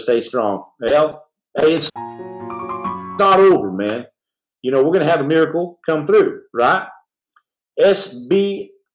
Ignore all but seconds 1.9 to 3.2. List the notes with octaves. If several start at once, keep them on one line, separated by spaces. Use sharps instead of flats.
A#2 G#5 A#5
F#3
A#2
D6
F#3 C#6
C6 D6
F#2 B5 C#6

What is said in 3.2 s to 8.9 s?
not over, man. You know, we're going to have a miracle come through, right? SBR